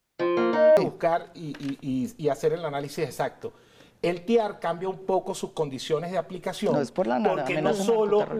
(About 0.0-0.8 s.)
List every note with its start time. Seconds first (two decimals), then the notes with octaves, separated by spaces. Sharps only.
0.19 F3
0.37 A#3
0.53 D#4